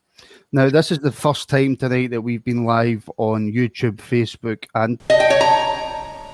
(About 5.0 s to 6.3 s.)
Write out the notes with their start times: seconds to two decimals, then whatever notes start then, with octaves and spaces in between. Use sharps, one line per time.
5.10 D#5
5.20 G5
5.30 C#5
5.41 A#5